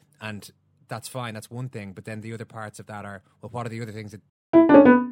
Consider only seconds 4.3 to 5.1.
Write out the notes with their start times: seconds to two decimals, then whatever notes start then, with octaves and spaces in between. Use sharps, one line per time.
4.53 E4
4.69 D4
4.74 C#4
4.85 B3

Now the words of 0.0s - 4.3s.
and that's fine. That's one thing. But then the other parts of that are, well, what are the other things that,